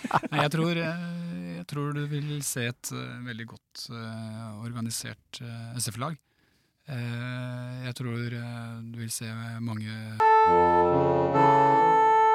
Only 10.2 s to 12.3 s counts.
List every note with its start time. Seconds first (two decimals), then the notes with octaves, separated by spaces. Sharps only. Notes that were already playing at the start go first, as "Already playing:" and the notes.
Already playing: A4
10.45 F2
10.90 C#3
11.34 E3 A4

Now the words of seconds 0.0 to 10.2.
Nei, jeg tror, eh, jeg tror du vil se et eh, veldig godt eh, organisert SF-lag. Jeg tror du vil se mange